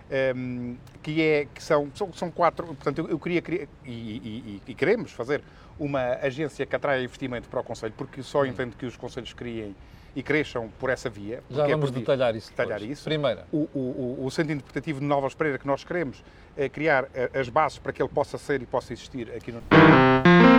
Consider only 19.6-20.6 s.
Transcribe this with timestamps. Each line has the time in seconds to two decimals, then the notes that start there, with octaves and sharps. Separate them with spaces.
19.71 G2 D#3 E3
19.93 C3
20.25 F3
20.40 A#3 C4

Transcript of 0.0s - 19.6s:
um, que, é, que são, são, são quatro. Portanto, eu, eu queria, e, e, e, queremos fazer uma agência que atraia investimento para o Conselho, porque só entendo que os Conselhos criem e cresçam por essa via. Já vamos é detalhar isso. Detalhar isso. Primeira. O, o, o, centro interpretativo de Nova Pereira que nós queremos é criar eh, as bases para que ele possa ser e possa existir aqui no